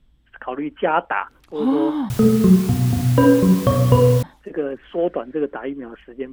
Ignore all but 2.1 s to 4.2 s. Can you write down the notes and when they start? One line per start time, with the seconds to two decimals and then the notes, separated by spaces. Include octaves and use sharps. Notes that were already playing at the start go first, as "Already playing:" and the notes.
Already playing: B2
2.19 A3
2.44 F#3
2.69 B2
2.93 B2
3.18 C#4 B4
3.43 F#3
3.67 B2 C#5
3.92 B2 B4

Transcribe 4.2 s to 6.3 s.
这个缩短这个打疫苗的时间？